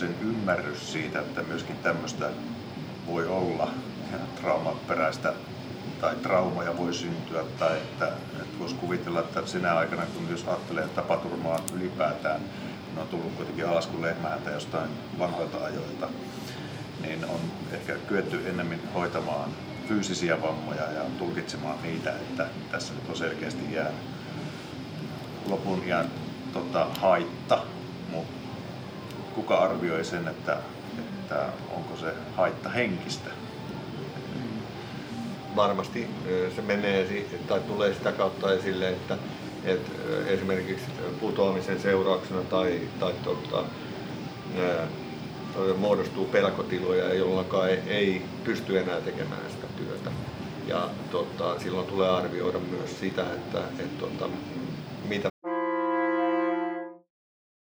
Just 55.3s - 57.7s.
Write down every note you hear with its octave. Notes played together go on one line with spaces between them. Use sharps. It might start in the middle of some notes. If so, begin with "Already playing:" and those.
F3 E4